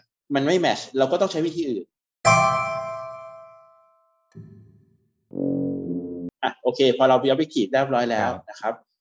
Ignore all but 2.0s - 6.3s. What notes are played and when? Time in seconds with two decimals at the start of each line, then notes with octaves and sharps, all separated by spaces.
2.25 E5 G5 C6 D6
5.32 F#1
5.85 F2